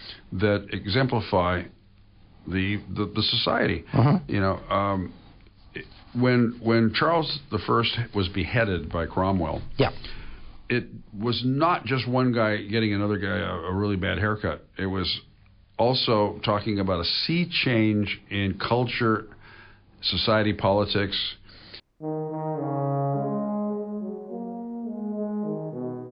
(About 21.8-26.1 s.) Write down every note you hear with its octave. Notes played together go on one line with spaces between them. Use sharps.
D#3
D#3
C#3
G#3
G#3
F#3
A#3
G#3
G#3
D#3
B2